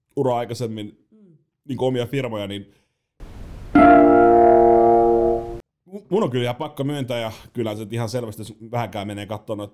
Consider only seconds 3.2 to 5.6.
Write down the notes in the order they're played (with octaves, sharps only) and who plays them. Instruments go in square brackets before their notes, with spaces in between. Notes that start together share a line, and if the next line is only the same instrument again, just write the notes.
[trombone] A#2 [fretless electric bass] D4 [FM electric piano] E5 F5